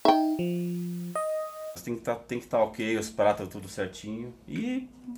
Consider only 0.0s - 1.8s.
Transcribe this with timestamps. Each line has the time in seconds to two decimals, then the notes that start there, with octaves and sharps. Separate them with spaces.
0.05 D#4 E5 G5
0.39 F3
1.15 D#5